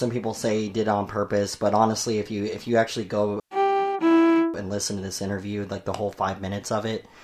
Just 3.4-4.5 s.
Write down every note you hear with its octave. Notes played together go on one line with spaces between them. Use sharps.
G4
E4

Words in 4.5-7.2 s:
and listen to this interview, like the whole five minutes of it,